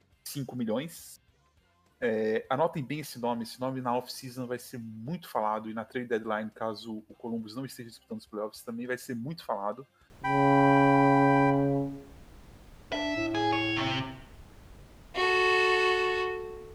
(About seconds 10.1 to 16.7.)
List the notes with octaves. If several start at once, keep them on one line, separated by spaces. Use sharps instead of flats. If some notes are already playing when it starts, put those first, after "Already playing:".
C#3 G5 B5
D4 E5
A2
G#4
C#5
C3
F#4 A4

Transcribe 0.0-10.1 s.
5 milhões. É, anotem bem esse nome, esse nome na off-season vai ser muito falado e na trade deadline, caso o Columbus não esteja disputando os playoffs, também vai ser muito falado.